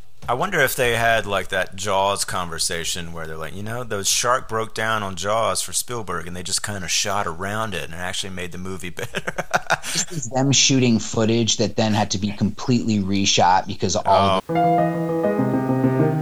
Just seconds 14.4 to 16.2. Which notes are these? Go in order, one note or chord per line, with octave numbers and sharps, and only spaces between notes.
E3
F5
E3
E3 D#5
E3
E3
G#3 D#5
C3
C3
C3
C3
D#3